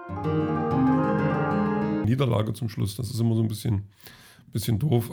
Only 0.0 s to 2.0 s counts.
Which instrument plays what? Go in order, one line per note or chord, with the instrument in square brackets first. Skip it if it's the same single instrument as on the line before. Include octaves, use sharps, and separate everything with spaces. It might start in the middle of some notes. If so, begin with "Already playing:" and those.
Already playing: [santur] F4 A#4 C5
[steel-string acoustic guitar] G2
[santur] G#4
[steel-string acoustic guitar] D#3 [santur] G4
[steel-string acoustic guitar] A#3
[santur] G#4
[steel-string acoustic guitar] D#4 [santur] G4
[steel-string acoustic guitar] C3 [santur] G#4
[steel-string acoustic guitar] D#3 [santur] C5
[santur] G#4
A#4
[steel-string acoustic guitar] G#3 [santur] C5
[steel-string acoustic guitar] D3 [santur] A#4
[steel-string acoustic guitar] D3 [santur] G4 G#4
[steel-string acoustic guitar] G#3
D4
D#4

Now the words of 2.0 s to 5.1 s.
Niederlage zum Schluss. Das ist immer so ein bisschen, bisschen doof.